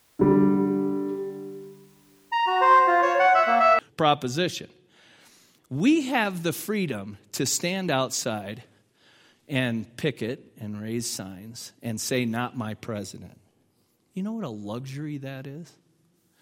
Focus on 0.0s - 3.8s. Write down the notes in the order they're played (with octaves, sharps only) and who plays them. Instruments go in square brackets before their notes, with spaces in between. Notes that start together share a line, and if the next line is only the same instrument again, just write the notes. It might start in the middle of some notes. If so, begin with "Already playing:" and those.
[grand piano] D3 G3
[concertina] A#5
F#4
C5
F4
C#5
F#5
E5
A#3
E5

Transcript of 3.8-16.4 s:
proposition we have the freedom to stand outside and picket and raise signs and say, Not my president. You know what a luxury that is?